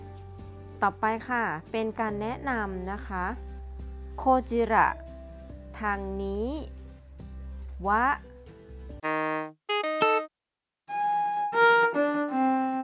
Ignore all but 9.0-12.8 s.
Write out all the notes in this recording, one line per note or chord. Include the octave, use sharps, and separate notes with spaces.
D#3
G#4
D#4
A4
G#5
A#4
D4
C4